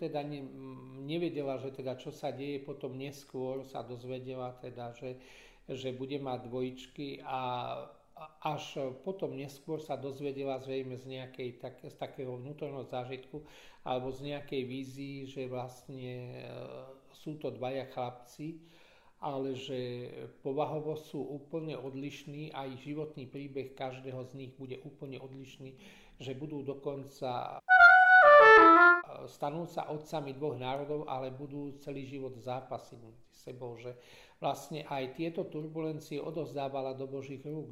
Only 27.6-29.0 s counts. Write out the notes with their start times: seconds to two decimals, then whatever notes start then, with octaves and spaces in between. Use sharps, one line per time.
27.70 F#5
27.79 F5
27.88 F#5
28.05 F#5
28.23 D5
28.40 A4
28.58 E4
28.76 F4